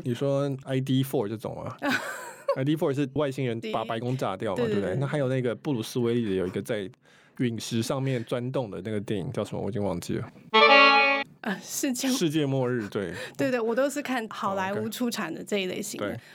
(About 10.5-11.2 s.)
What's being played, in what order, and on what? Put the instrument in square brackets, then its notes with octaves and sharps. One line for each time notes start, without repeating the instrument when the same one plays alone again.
[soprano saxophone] A3
D5
C#4